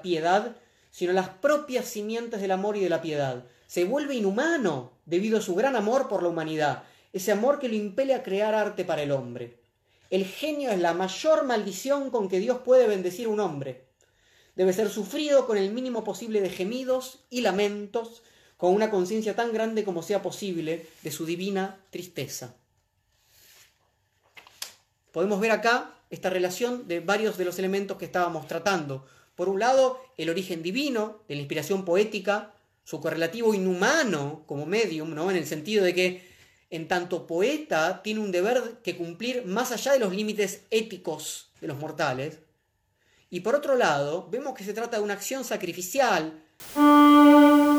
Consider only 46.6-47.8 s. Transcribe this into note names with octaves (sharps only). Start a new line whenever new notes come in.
D4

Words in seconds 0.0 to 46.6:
piedad, sino las propias simientes del amor y de la piedad. Se vuelve inhumano debido a su gran amor por la humanidad ese amor que lo impele a crear arte para el hombre. El genio es la mayor maldición con que Dios puede bendecir a un hombre. Debe ser sufrido con el mínimo posible de gemidos y lamentos, con una conciencia tan grande como sea posible de su divina tristeza. Podemos ver acá esta relación de varios de los elementos que estábamos tratando. Por un lado, el origen divino de la inspiración poética, su correlativo inhumano como medium, ¿no? en el sentido de que en tanto poeta, tiene un deber que cumplir más allá de los límites éticos de los mortales. Y por otro lado, vemos que se trata de una acción sacrificial.